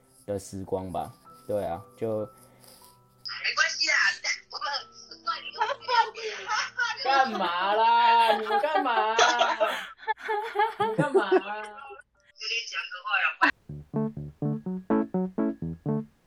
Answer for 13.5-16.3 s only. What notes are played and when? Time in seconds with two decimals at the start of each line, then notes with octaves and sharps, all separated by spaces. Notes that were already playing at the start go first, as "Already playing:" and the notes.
13.69 D2
13.94 D3 A3
14.18 D2
14.42 D3 A3
14.66 F#3
14.90 A3 C#4 E4
15.14 F#3
15.38 A3 C#4 E4
15.62 E2
15.86 D3 A3